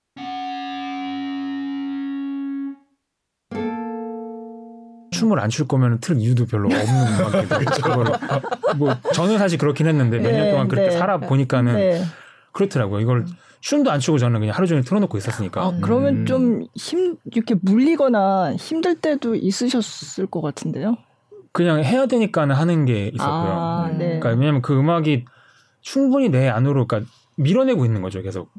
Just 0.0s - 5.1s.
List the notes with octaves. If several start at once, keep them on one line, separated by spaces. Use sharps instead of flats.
C#4 F#5
A#3 A4